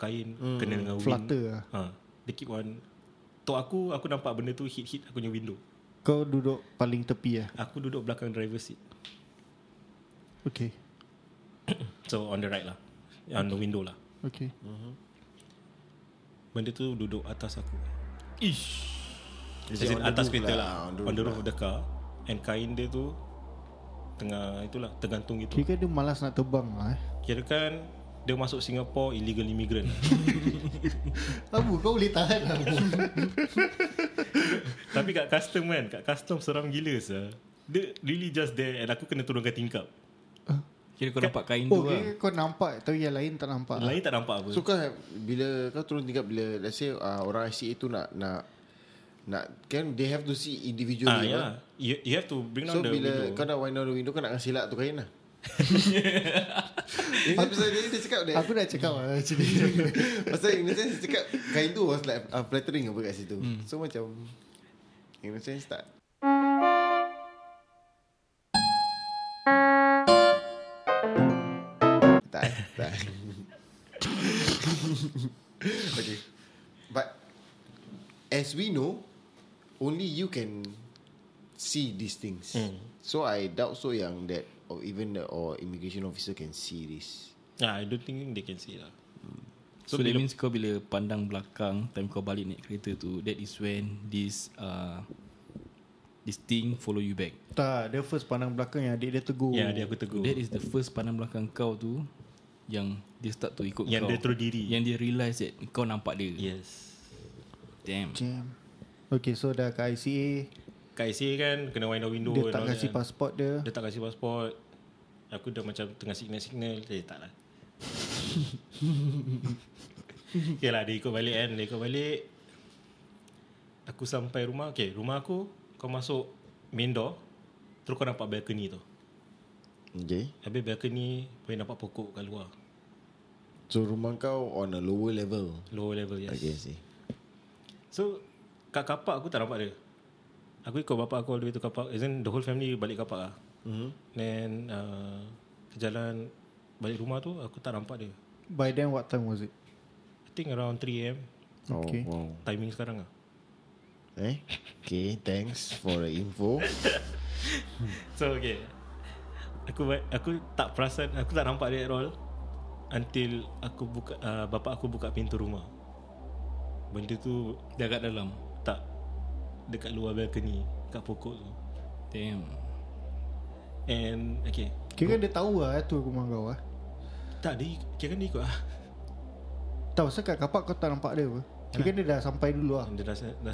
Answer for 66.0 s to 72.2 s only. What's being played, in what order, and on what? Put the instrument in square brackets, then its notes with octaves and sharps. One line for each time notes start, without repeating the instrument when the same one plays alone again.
[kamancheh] C#4
F4 D5
[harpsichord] G#5
[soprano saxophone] C#4
[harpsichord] F4 [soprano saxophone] D5
[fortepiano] C5 D#5 F#5
A3
[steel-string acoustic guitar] D2 C3 F#5 [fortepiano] F3
[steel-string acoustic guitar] D5
[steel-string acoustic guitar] C3 E4 [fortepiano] A4 D#5 E5
[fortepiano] C#2 A#4 C#5 [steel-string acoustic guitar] E3 F#3 C4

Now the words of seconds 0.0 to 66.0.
kain hmm. Kena dengan wind. Flutter lah. Ha, Dia keep on. Tok aku Aku nampak benda tu hit-hit aku punya window. Kau duduk paling tepi lah. Aku duduk belakang driver seat. Okay So on the right lah. On the window lah. Okay. Benda tu duduk atas aku. Dia As in on the atas kereta lah, lah, on the On the roof of the car. And kain dia tu Tengah itulah Tergantung gitu. Kira dia malas nak terbang lah eh. Kira kan Dia masuk Singapore Illegal immigrant. Abu kau boleh tahan lah Abu. Tapi kat custom kan Kat custom seram gila sah. Dia really just there And aku kena turunkan tingkap Kira kau nampak kain Oh tu lah kau nampak Tapi yang lain tak nampak lah. Lain tak nampak apa So kau bila kau turun tingkat bila let's say uh, orang ICA tu nak nak nak kan they have to see individually. Ah, yeah. you, you have to bring So down the bila window kau nak wind down the window kau nak kasi lak tu kain lah. Pasal dia, dia cakap dia Aku dah cakap lah actually Pasal in a sense dia cakap Kain tu was like uh, flattering apa kat situ hmm. So macam In a sense tak